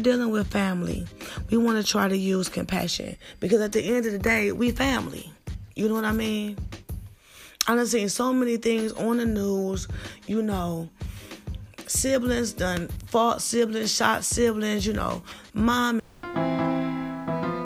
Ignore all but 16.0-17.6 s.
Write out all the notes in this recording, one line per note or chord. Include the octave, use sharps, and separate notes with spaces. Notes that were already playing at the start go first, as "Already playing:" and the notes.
F4
E3 C4 E4
E3 E4
E3 B3 E4
F3 F4